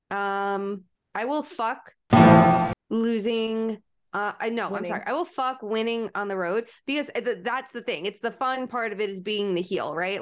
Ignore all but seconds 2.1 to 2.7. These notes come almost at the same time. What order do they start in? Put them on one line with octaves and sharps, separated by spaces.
A2 E3 F3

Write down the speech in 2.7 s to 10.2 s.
losing. Uh, I know. I'm sorry. I will fuck winning on the road because th- that's the thing. It's the fun part of it is being the heel, right?